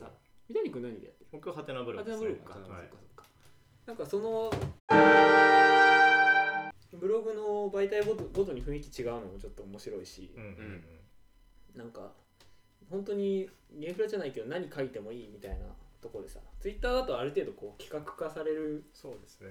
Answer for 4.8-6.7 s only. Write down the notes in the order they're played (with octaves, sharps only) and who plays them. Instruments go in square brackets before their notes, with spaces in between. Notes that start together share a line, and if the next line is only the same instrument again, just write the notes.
[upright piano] D#3 G3 A4 [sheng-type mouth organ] G4 A#4 [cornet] G5